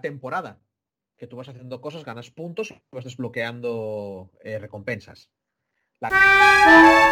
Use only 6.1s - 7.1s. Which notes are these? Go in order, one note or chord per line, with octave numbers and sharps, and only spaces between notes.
G4
G#5
E4 A5
C#5 A5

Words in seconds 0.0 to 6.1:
temporada, que tú vas haciendo cosas, ganas puntos y vas desbloqueando eh, recompensas. La